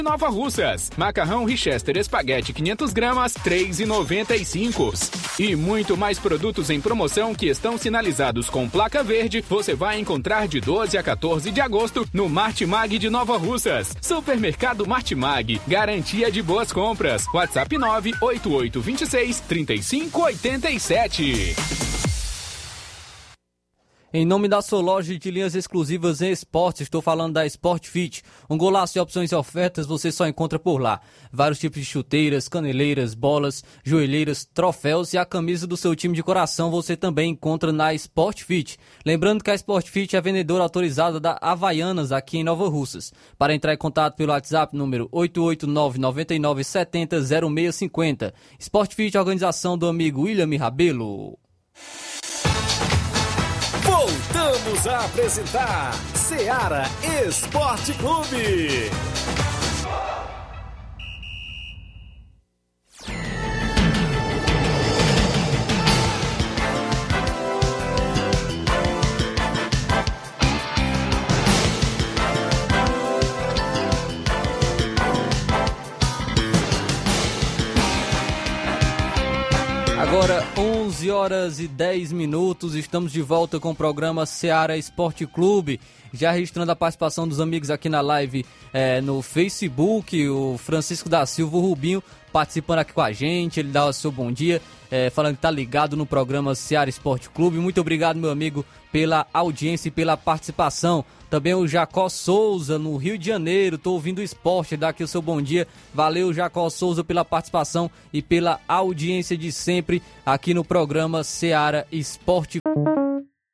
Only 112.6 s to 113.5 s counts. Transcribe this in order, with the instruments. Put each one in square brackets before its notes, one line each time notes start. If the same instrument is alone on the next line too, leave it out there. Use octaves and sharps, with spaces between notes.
[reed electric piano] D#4
D3
D#4
C#4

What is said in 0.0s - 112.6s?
Nova Russas. Macarrão Richester Espaguete 500 gramas, 3,95. E muito mais produtos em promoção que estão sinalizados com placa verde, você vai encontrar de 12 a 14 de agosto no Martimag de Nova Russas. Supermercado Martimag, garantia de boas compras. WhatsApp 98826 3587. Em nome da sua loja de linhas exclusivas em esportes, estou falando da Sport Fit. Um golaço de opções e ofertas você só encontra por lá. Vários tipos de chuteiras, caneleiras, bolas, joelheiras, troféus e a camisa do seu time de coração você também encontra na Sport Fit. Lembrando que a Sport Fit é vendedora autorizada da Havaianas aqui em Nova Russas. Para entrar em contato pelo WhatsApp número 889 99 70 0650. Sport Fit, organização do amigo William Rabelo. Voltamos a apresentar Seara Esporte Clube. Agora 11 horas e 10 minutos, estamos de volta com o programa Seara Esporte Clube. Já registrando a participação dos amigos aqui na live é, no Facebook, o Francisco da Silva o Rubinho participando aqui com a gente, ele dá o seu bom dia, é, falando que tá ligado no programa Seara Esporte Clube. Muito obrigado, meu amigo, pela audiência e pela participação. Também o Jacó Souza, no Rio de Janeiro, tô ouvindo o esporte, dá aqui o seu bom dia. Valeu, Jacó Souza, pela participação e pela audiência de sempre aqui no programa Seara Esporte